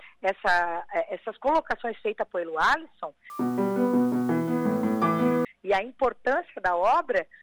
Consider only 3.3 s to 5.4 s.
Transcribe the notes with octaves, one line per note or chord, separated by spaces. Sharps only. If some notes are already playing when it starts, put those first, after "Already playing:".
Already playing: D6
B2
G3
B3
B2
B2
E3
B3
A2
A2
E3 D6
B3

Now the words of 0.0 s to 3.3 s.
essa, é, essas colocações feitas pelo Alisson